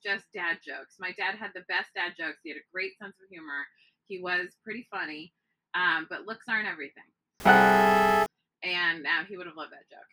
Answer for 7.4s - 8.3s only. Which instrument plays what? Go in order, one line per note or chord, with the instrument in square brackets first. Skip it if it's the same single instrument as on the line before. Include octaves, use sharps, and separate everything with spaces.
[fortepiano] C2 F#5 F#6 [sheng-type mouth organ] G#4 A4 E5